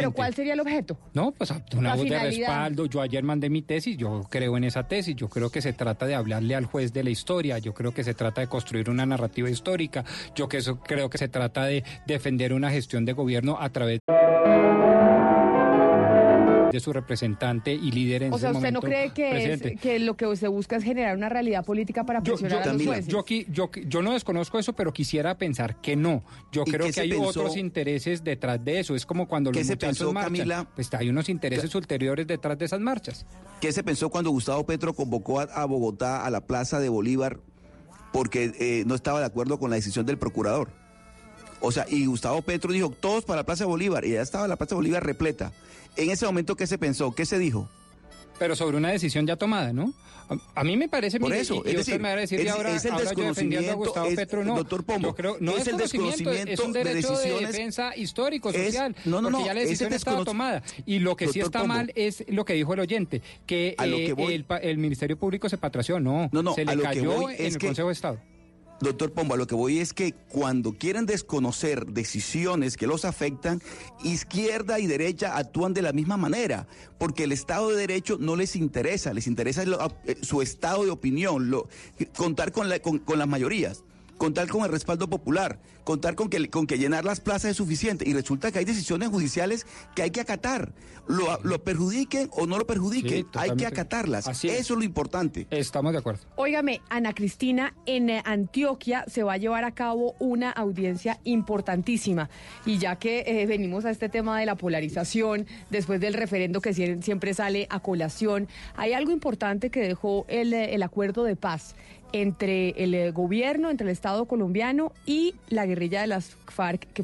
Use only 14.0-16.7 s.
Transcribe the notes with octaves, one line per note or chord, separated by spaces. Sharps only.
E3 E4
E3
G#3 E4
D#4
G#3 G#4
G#4
A3 F#4
C#2
C#2 E4
E4
C#3
F#4
E3 C5
E3 G#4
G#2 F#4
E4
A3 C#4
D#4
C2 F#4
E3 A4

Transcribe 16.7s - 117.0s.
de su representante y líder en O ese sea, ¿usted no momento, cree que, es, que lo que se busca es generar una realidad política para presionar yo- a los jueces? yo aquí- yo- yo no desconozco eso, pero quisiera pensar que no. Yo ¿Y creo que hay pensó? otros intereses detrás de eso. Es como cuando ¿Qué los se pensó, marchan. Camila? Pues hay unos intereses ulteriores detrás de esas marchas. ¿Qué se pensó cuando Gustavo Petro convocó a, a Bogotá a la Plaza de Bolívar porque eh, no estaba de acuerdo con la decisión del procurador? O sea, y Gustavo Petro dijo, todos para la Plaza de Bolívar, y ya estaba la Plaza de Bolívar repleta. En ese momento, ¿qué se pensó? ¿Qué se dijo? Pero sobre una decisión ya tomada, ¿no? A, a mí me parece... Por mire, eso, y- y es usted decir, me va a decir, es- ahora, es el ahora yo defendiendo a Gustavo es- Petro, no. doctor Pombo, Yo creo, no es el conocimiento, es un desconocimiento de derecho de, decisiones- defensa histórico, social, no, no, porque no, ya la decisión estaba tomada. Y lo que sí Doctor está Pombo. mal es lo que dijo el oyente, que, eh, que voy- el, el Ministerio Público se patració, no, No, no, se le cayó en el Consejo de Estado. Doctor Pombo, a lo que voy es que cuando quieren desconocer decisiones que los afectan, izquierda y derecha actúan de la misma manera, porque el Estado de Derecho no les interesa, les interesa eh, su estado de opinión, lo- contar con, la- con las mayorías, contar con el respaldo popular, contar con que, con que llenar las plazas es suficiente. Y resulta que hay decisiones judiciales que hay que acatar, lo, lo perjudiquen o no lo perjudiquen, Sí, hay que acatarlas. Así es. Eso es lo importante. Estamos de acuerdo. Óigame, Ana Cristina, en eh, Antioquia se va a llevar a cabo una audiencia importantísima. Y ya que eh, venimos a este tema de la polarización, después del referendo que sie- siempre sale a colación, hay algo importante que dejó el, eh, el acuerdo de paz entre el eh, gobierno, entre el Estado colombiano y la guerrilla de las FARC, que